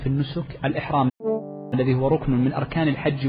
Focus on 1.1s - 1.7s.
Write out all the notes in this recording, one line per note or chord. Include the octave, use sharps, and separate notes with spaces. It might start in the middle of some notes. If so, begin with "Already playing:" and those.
D3 G3 A3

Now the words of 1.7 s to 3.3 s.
الذي هو ركن من أركان الحج